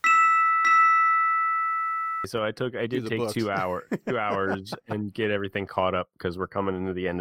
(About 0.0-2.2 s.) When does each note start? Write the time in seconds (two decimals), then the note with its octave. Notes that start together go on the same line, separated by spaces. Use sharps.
0.04 E6 B6 E7
0.65 E6 B6 E7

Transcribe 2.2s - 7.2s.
So I took I did take books. two hour two hours and get everything caught up because we're coming into the end